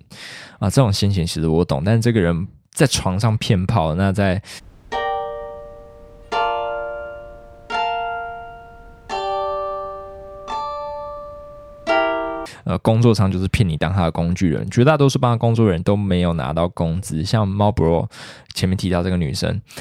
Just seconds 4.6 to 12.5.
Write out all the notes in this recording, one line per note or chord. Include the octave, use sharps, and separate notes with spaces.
A#4 D5 G5 A#5
F4 A#4 D5 A5
A#4 F5 A5
G4 D5 A5
D5 A5 D6
E4 G4 A#4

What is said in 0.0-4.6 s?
啊。这种心情其实我懂，但这个人。在床上骗炮，那在